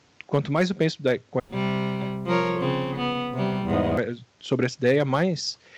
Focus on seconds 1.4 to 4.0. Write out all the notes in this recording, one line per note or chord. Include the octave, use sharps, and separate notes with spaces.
C3 G3
F3 A#4 C#5
C#3 C4
B3
C3 G3
E2 G#2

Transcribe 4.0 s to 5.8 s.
sobre essa ideia, mais